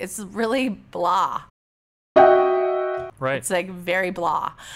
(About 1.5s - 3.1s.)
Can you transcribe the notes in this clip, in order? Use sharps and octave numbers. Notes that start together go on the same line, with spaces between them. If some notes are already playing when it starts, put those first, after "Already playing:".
F#4 D#5 E5 F#5 G5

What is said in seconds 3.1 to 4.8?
Right. It's like very blah.